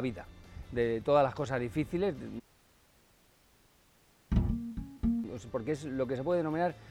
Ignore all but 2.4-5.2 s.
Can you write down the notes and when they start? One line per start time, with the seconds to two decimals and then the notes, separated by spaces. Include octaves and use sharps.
4.32 A#1 F2
4.49 A#3
4.77 C#4
5.03 A#3